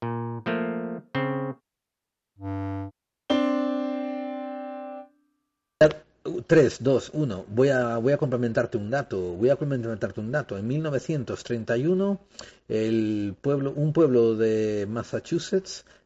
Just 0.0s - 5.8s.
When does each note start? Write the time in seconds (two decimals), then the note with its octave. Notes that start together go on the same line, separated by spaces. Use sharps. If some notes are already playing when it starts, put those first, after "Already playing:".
0.02 A#2
0.46 F3 A3 A#3
1.15 C#3 C4
2.39 G2
3.30 C4 D4 G7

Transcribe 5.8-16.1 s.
a, 3, 2, 1. Voy a, voy a complementarte un dato. Voy a complementarte un dato. En 1931, el pueblo, un pueblo de Massachusetts